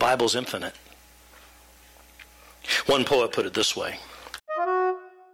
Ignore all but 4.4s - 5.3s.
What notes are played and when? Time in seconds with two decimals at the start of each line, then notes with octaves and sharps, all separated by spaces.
4.50 D#5
4.58 F4
4.66 F#4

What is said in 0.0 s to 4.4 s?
Bible's infinite. One poet put it this way